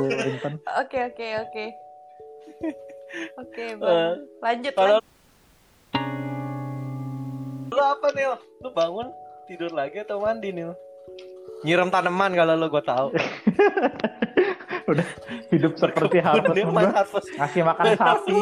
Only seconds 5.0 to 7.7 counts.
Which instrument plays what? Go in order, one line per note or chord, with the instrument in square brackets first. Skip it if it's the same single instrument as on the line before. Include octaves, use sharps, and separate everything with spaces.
[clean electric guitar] C3 C#4 D4 G#4 A#5